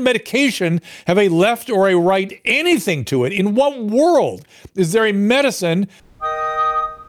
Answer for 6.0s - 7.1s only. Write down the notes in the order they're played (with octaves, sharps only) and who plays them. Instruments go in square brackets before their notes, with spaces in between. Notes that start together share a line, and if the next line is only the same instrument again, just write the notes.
[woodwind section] A#4 D#5 G5 D#6